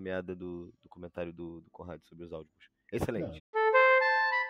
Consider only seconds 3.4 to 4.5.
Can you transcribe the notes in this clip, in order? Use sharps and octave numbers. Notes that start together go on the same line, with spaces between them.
A4
C5
A5
B5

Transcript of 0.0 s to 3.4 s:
meada do, do comentário do, do Conrado sobre os audibles. Excelente.